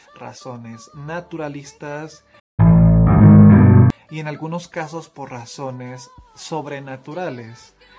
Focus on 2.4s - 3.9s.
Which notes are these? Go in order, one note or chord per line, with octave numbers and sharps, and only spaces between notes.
A1
D2 G2
G#2 D#3
G2 B2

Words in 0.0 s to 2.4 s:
razones naturalistas